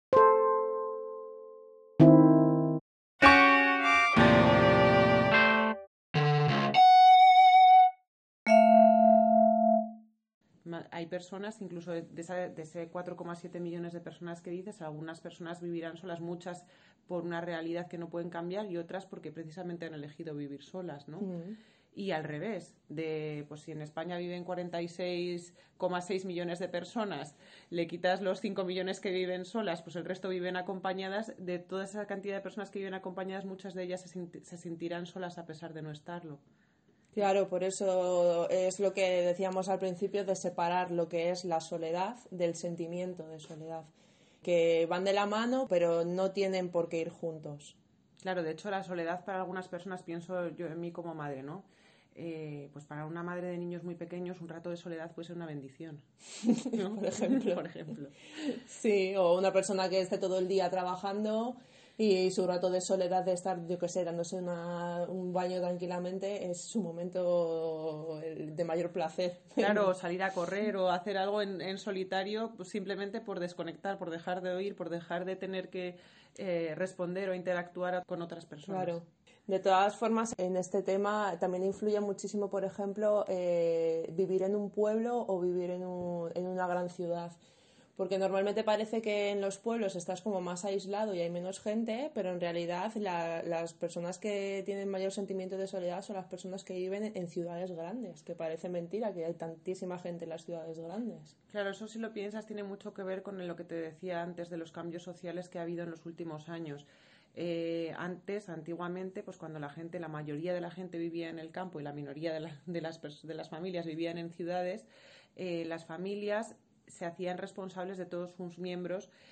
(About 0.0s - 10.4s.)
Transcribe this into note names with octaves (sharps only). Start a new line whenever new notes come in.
A4 C5
D#3 C4 E4
C#4 F#4 G4 F#5 G#5 C#6
F5 D6
D#2 A2 C3 F3 G4 D5
A3 C5
D3
C#2
F#5
A3 E5 F5